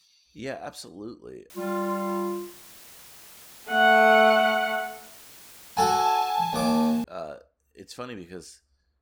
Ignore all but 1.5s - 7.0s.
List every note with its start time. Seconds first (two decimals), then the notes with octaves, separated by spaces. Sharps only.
1.56 G3 F4
3.71 A3 F#5
5.77 F#4 A4 F#5 G#5 A5
6.53 D#2 D6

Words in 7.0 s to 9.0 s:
Uh, it's funny because